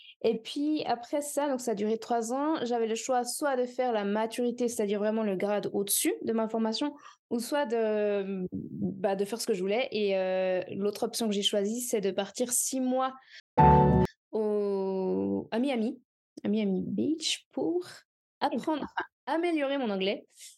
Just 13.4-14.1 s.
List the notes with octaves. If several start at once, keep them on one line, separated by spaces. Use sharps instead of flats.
D2 D3 F#3 B3 F#5 A5
B2 F#3